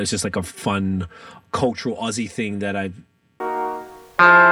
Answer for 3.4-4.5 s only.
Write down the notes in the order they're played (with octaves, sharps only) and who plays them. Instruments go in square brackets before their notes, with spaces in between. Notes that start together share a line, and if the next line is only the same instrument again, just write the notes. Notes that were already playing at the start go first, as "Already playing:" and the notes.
Already playing: [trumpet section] A#3 D#4 F#4 A#4
[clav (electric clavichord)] F3 [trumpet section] E4 G#4 C5